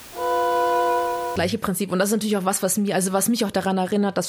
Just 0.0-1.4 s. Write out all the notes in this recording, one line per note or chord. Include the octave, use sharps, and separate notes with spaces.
F4 B4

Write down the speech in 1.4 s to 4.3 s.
gleiche Prinzip. Und das ist natürlich auch was, was mir, also was mich auch daran erinnert, dass